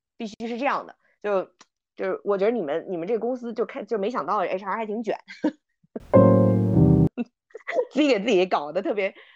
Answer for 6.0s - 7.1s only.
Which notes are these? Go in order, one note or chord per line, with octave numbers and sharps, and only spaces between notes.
A2 F#3 A#3 C#4 C5
E2 C3 D#3 G3